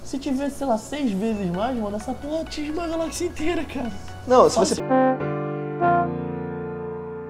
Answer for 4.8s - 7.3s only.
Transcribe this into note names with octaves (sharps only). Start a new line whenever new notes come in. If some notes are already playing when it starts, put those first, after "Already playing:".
Already playing: D3 G3 D4 F4
C4
D3 G3 D4 F4
F2 D3 F3 A#3 F4